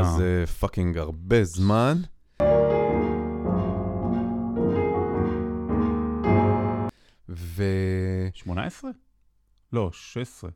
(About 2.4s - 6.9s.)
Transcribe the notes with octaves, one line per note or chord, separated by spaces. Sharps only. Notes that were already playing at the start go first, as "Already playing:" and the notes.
Already playing: D2 D3 F#3 D5
A#4
G#4
D#2 D#3 F#3 G#4
G#1 F#2 F3 G#3
A#1 A#2 F#3
F#1 F2 D#3 G#3 A#4
G#4
F#4
D#2 D#3 F#3
D#2 D#3 G#3
A#1 G#2 F#3 G#4